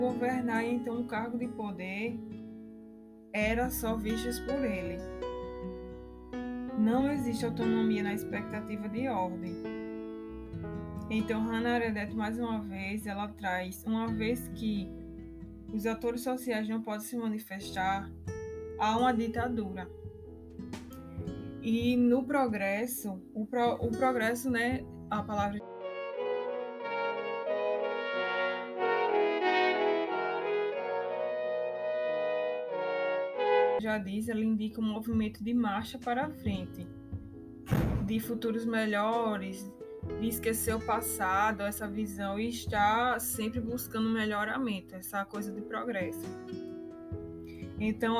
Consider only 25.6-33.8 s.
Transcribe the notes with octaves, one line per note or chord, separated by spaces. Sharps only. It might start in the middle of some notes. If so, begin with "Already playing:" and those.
Already playing: A#2 F#3 A#3
A#4 C#5
A#2 F#3 B3 G#4 B4
A#4 C#5
E2 C#3 G#3 A#4 C#5
A#4 C#5
A#2 G#3 B3 B4 D#5
A#4 C#5
A#2 F#3 B3
C#3 G#3 B3 F#4 A#4
E4 G#4
B2 G#3 B3 D#4 F#4
E4 G#4
F#2 E3 G#3 F#4 A#4
G#4 B4
B2 F#3 A#3 A#4 C#5
B4 D#5
B2 F#3 A#3
B4 D#5
G#2 D#3 A#3
G#2 D#3 F#3 A#4 C#5
B2 G#3 B3 G#4 B4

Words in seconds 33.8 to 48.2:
já diz, ela indica um movimento de marcha para a frente, de futuros melhores, de esquecer o passado, essa visão, e estar sempre buscando melhoramento, essa coisa de progresso. Então,